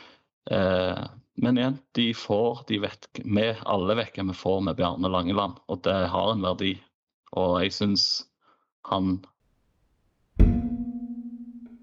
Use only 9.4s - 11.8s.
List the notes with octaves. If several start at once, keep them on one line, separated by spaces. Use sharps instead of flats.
A#3 B3